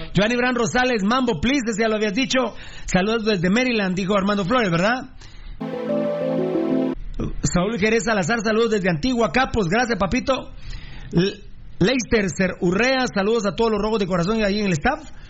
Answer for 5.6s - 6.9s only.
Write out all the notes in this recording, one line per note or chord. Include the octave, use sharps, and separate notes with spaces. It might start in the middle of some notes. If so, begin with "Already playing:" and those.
Already playing: E3 A3 C4
B4
D5
D5
C5
F#4
E4
C4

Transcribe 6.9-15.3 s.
Saúl Jerez Salazar, saludos desde Antigua Capos, gracias, papito. L- Leicester Ser Urrea, saludos a todos los rojos de corazón ahí en el staff.